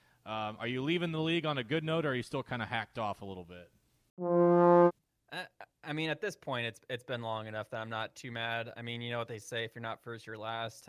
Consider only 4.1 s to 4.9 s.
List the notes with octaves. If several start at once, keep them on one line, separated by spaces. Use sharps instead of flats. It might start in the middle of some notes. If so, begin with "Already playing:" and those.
F3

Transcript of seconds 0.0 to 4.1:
Um, are you leaving the league on a good note, or are you still kind of hacked off a little bit?